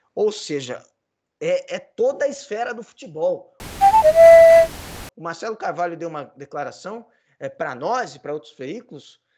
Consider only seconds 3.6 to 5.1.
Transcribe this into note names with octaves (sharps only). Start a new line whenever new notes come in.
G5
A5
D#5
E5